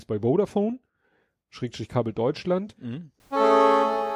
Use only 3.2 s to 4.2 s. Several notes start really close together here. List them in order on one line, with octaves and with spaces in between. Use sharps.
C#4 A4 A3 G#4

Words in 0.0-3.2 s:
bei Vodafone, Schrägstrich Kabel Deutschland, mhm.